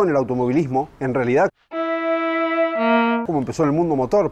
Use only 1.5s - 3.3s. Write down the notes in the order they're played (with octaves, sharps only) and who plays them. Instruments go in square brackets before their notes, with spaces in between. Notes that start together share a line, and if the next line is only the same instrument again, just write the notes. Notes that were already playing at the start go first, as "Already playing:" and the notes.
[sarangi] E4 [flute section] E5
[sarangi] A#3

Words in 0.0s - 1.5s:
en el automovilismo, en realidad